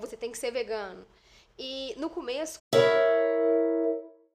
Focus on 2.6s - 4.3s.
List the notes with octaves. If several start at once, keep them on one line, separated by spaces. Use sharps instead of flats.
E4 A#4 C#5